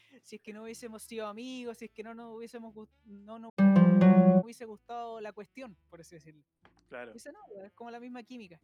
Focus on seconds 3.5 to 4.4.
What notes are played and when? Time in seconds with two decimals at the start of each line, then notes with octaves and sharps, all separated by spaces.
3.58 G3
3.76 F3
4.01 F#3